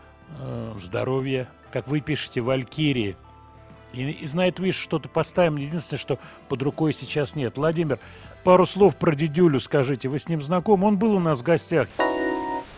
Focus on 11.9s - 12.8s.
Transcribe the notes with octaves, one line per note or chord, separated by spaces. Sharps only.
C#4 D#4 E4 F#4 B4 A#5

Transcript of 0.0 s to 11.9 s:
э, здоровья, как вы пишете, Валькирии. И из Nightwish что-то поставим. Единственное, что под рукой сейчас нет. Владимир, пару слов про Дидюлю скажите. Вы с ним знакомы? Он был у нас в гостях.